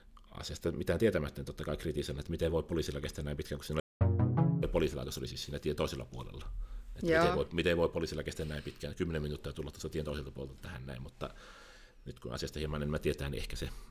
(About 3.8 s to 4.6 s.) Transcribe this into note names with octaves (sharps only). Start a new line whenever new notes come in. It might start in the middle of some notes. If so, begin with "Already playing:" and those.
F#2 A#2
G#2 B2
C#3 E3